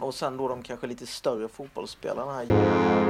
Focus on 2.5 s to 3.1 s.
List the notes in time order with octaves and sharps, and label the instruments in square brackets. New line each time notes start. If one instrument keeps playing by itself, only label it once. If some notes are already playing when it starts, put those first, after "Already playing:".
Already playing: [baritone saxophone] F2 [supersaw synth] G#2